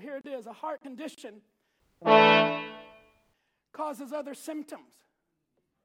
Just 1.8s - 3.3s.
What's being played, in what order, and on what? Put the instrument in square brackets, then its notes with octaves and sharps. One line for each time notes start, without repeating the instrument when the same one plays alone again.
[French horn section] E3 A3 D4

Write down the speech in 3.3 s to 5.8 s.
causes other symptoms.